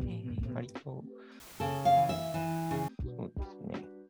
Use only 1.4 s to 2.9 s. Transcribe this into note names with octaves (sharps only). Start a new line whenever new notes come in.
C#3 A4
F5
E3
E5
E3
C#3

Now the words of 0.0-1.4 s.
割と、そ